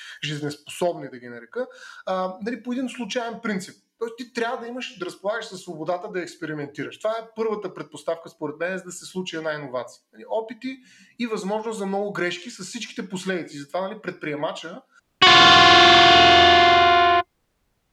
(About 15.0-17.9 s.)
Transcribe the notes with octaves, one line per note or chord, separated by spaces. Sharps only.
F4 F#4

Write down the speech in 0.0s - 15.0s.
жизнеспособни да ги нарека, а, нали, по един случайен принцип. Тоест ти трябва да имаш, да разполагаш със свободата да експериментираш. Това е първата предпоставка, според мен, за да се случи една иновация. Нали, опити и възможност за много грешки с всичките последици. Затова нали, предприемача